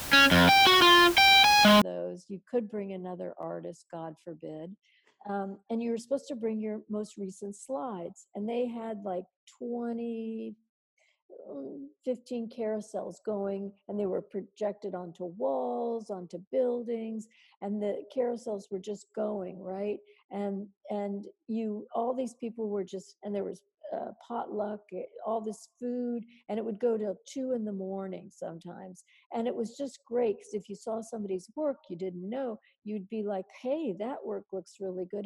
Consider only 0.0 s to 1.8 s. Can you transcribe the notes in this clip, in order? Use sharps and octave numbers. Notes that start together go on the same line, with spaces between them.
C#4
F2
G5
F#4
F4
G5
G#5
G#3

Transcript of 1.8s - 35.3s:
those, you could bring another artist, God forbid. Um, and you were supposed to bring your most recent slides. And they had like 20, um, 15 carousels going, and they were projected onto walls, onto buildings, and the carousels were just going, right? And and you all these people were just and there was uh, potluck, eh, all this food, and it would go till two in the morning sometimes. And it was just great because if you saw somebody's work you didn't know, you'd be like, hey, that work looks really good,